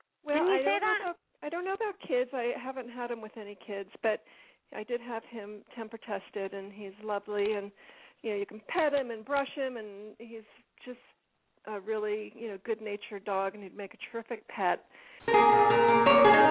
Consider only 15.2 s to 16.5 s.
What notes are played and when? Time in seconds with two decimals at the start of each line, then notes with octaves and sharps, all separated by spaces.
15.28 A#4
15.33 A#3 G#4
15.52 A#2
15.70 A#2 A#4
15.88 A#3
16.06 A#3 C#5
16.24 A#2 G#4
16.33 D#4